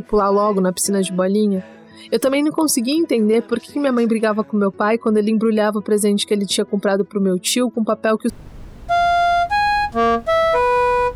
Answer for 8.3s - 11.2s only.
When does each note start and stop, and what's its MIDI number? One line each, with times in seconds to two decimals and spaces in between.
8.90 9.42 77
9.51 9.84 80
9.95 10.15 58
10.28 10.54 76
10.54 11.07 71